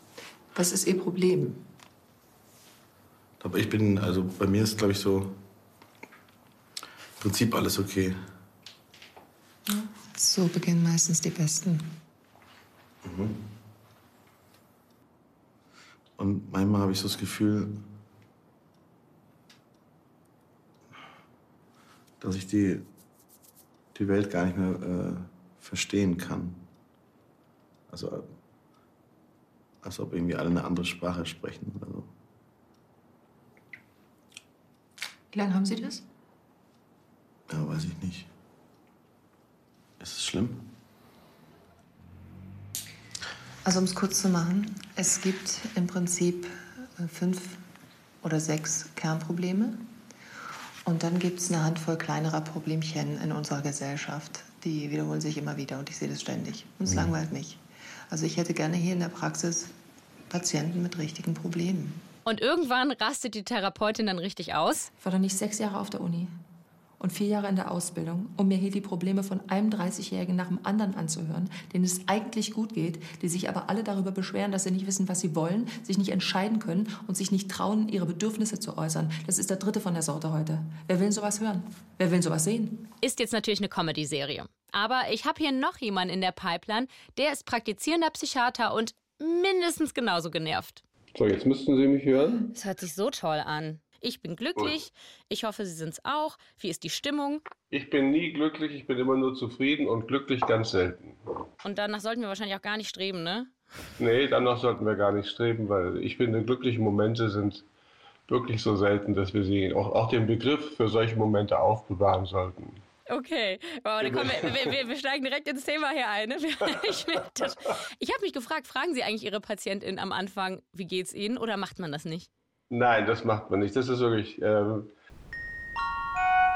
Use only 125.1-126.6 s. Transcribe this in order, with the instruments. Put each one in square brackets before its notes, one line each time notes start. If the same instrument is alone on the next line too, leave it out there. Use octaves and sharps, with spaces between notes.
[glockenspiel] A#6
A#5 C#6 F6
[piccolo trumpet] F#5 [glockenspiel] D#7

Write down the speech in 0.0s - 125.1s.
was ist Ihr Problem? Aber ich bin, also bei mir ist, glaube ich, so im Prinzip alles okay. So beginnen meistens die Besten. Mhm. Und manchmal habe ich so das Gefühl, dass ich die, die Welt gar nicht mehr äh, verstehen kann. Also, als ob irgendwie alle eine andere Sprache sprechen. Also. Wie lange haben Sie das? Ja, weiß ich nicht. Ist es schlimm? Also um es kurz zu machen, es gibt im Prinzip äh, fünf oder sechs Kernprobleme. Und dann gibt es eine Handvoll kleinerer Problemchen in unserer Gesellschaft. Die wiederholen sich immer wieder und ich sehe das ständig. Und es Mhm. langweilt mich. Also ich hätte gerne hier in der Praxis Patienten mit richtigen Problemen. Und irgendwann rastet die Therapeutin dann richtig aus. Ich war doch nicht sechs Jahre auf der Uni und vier Jahre in der Ausbildung, um mir hier die Probleme von einem 30-Jährigen nach dem anderen anzuhören, denen es eigentlich gut geht, die sich aber alle darüber beschweren, dass sie nicht wissen, was sie wollen, sich nicht entscheiden können und sich nicht trauen, ihre Bedürfnisse zu äußern. Das ist der dritte von der Sorte heute. Wer will sowas hören? Wer will sowas sehen? Ist jetzt natürlich eine Comedy-Serie. Aber ich habe hier noch jemanden in der Pipeline, der ist praktizierender Psychiater und mindestens genauso genervt. So, jetzt müssten Sie mich hören. Es hört sich so toll an. Ich bin glücklich. Ich hoffe, Sie sind's auch. Wie ist die Stimmung? Ich bin nie glücklich, ich bin immer nur zufrieden und glücklich ganz selten. Und danach sollten wir wahrscheinlich auch gar nicht streben, ne? Nee, danach sollten wir gar nicht streben, weil ich finde, glückliche Momente sind wirklich so selten, dass wir sie auch, auch den Begriff für solche Momente aufbewahren sollten. Okay, wow, dann kommen wir, wir, wir, wir steigen direkt ins Thema hier ein. Ne? Ich, ich habe mich gefragt, fragen Sie eigentlich Ihre PatientInnen am Anfang, wie geht's Ihnen oder macht man das nicht? Nein, das macht man nicht. Das ist wirklich ähm,